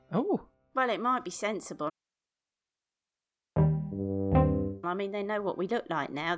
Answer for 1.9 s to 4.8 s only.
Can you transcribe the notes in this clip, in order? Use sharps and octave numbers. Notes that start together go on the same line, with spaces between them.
D#2 G3
G2
D#2 C4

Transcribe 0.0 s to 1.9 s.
Oh, Well, it might be sensible.